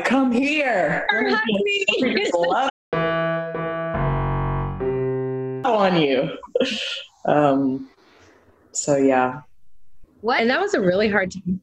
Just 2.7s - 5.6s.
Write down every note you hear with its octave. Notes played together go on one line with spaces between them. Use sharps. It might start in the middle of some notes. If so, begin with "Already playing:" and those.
E3
E3
F#1
C3